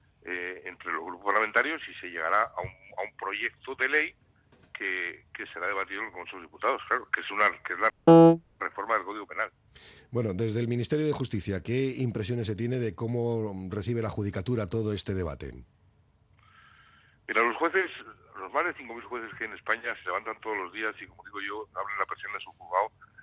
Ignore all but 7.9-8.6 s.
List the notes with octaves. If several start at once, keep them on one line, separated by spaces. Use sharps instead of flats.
E3